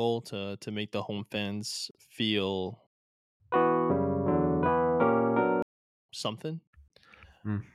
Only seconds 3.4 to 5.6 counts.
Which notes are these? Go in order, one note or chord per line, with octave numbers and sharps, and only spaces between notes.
E3 B3 F#4 B4
F#2 C#3 G3
E2 D3 F#3
E3 B3 E4 B4
A#2 A#3 C#4 G4 A#4
F#3 B3 D4 A#4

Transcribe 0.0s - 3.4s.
goal to, to make the home fans feel